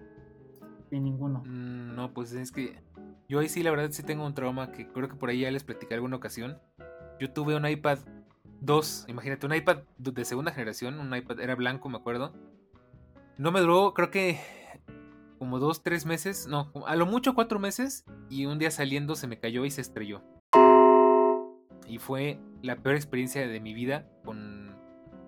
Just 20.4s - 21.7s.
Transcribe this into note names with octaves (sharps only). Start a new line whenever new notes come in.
C4 F#4 G#4 E5 A#5 C6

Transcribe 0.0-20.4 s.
De ninguno. Mm, no, pues es que. Yo ahí sí, la verdad, sí tengo un trauma que creo que por ahí ya les platicé alguna ocasión. Yo tuve un iPad 2, imagínate, un iPad de segunda generación. Un iPad era blanco, me acuerdo. No me duró, creo que como dos, tres meses. No, a lo mucho cuatro meses. Y un día saliendo se me cayó y se estrelló.